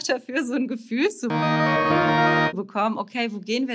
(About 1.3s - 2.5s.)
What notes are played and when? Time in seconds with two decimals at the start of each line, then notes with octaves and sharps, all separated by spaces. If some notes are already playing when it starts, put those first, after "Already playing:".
Already playing: D#3 A#3
1.42 D#5
1.60 D#5
1.66 C#5
1.85 D#4
1.90 D#3 A#3 F4
2.08 A#4
2.18 F5
2.27 D#5